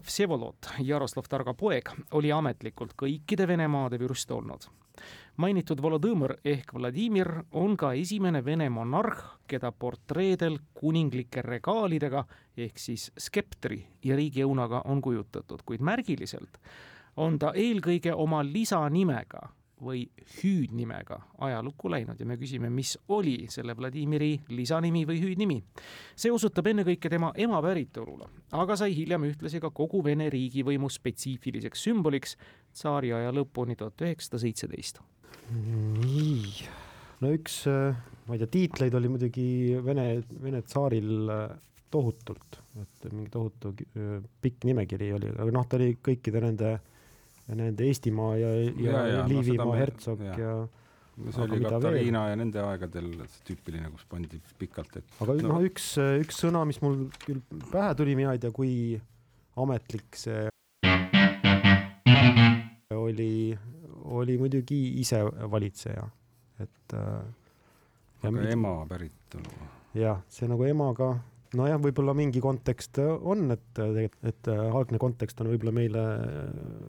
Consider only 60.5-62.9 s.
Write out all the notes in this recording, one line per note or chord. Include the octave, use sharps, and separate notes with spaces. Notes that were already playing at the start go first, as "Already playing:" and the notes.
F#2
G2
G2
G2
B2
C#3
B2
A#2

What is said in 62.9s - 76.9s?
oli, oli muidugi isevalitseja, et äh, aga ema päritolu. jah, see nagu emaga nojah, võib-olla mingi kontekst on, et tegelikult, et algne kontekst on võib-olla meile